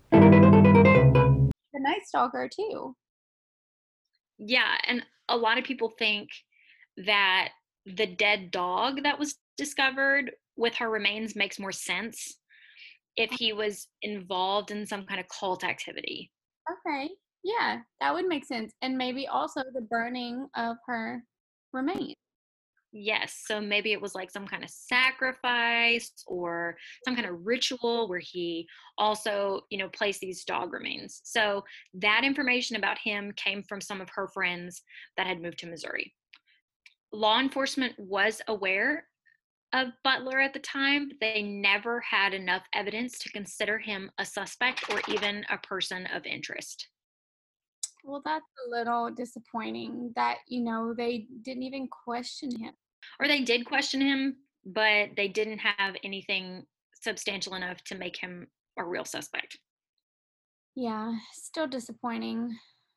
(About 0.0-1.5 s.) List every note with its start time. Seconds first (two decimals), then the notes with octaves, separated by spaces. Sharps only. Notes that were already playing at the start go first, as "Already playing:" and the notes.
0.12 G2 D#3 G3 B3 E4 A4
0.22 A#4
0.32 B4
0.43 C5
0.53 A4
0.65 B4
0.75 A#4
0.85 C5
0.95 C#2 C3 B4
1.15 B4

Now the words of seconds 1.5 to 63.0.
the Night Stalker too. Yeah, and a lot of people think that the dead dog that was discovered with her remains makes more sense if he was involved in some kind of cult activity. Okay. Yeah, that would make sense. And maybe also the burning of her remains. Yes. So maybe it was like some kind of sacrifice or some kind of ritual where he also, you know, placed these dog remains. So that information about him came from some of her friends that had moved to Missouri. Law enforcement was aware of Butler at the time, they never had enough evidence to consider him a suspect or even a person of interest. Well, that's a little disappointing that, you know, they didn't even question him or they did question him, but they didn't have anything substantial enough to make him a real suspect. Yeah, still disappointing.